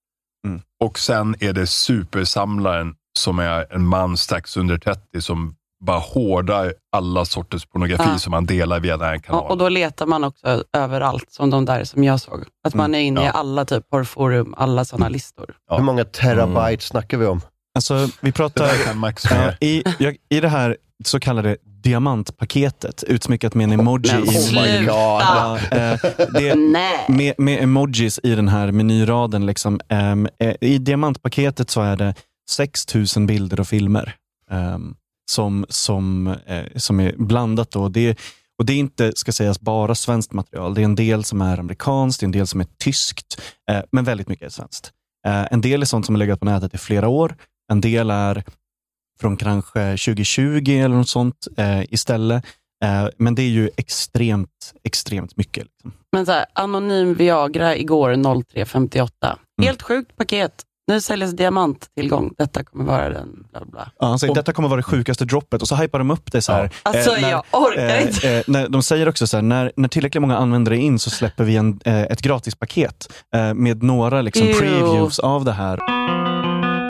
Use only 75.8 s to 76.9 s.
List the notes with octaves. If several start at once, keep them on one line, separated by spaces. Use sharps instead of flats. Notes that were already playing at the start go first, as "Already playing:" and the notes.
Already playing: F#4
B3
F3
B3
F3
B3